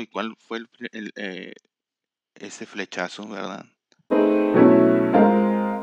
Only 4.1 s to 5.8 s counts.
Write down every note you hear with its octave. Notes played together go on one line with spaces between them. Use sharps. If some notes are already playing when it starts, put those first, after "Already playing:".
Already playing: A3 C4 D#4 G#4 B4
B2 F#3 A3 C#4 E4
G#3 C4 F4 A#4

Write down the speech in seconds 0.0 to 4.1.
¿Y cuál fue el, eh, ese flechazo, verdad?